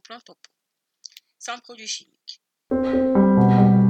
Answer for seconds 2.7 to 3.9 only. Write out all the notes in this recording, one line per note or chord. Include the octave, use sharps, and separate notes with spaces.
C4
C4
G3
B2
G3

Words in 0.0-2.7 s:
plantes au pot, sans produits chimiques.